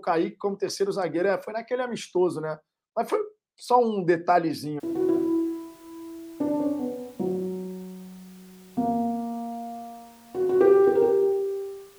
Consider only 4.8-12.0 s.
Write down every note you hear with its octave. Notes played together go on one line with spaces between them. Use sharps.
E4
F#4
E4
D4
C#4
B3
F#3
A#3
F#4
F#4
G4
G4
A#4
G4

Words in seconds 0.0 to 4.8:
Kaique como terceiro zagueiro. É, foi naquele amistoso, né? Mas foi só um detalhezinho